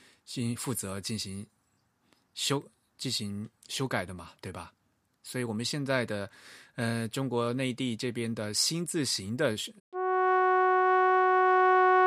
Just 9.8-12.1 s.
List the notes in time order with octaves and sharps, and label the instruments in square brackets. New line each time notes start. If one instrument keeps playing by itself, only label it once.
[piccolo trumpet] F#4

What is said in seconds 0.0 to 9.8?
新负责进行修进行修改的嘛，对吧？所以我们现在的。呃，中国内地这边的新字形的